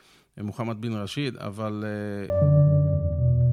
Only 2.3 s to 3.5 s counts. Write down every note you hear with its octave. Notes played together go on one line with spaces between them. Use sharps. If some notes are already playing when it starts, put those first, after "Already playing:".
Already playing: F#2 D5
D3
F#2
E2
B2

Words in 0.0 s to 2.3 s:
מוחמד בן רשיד, אבל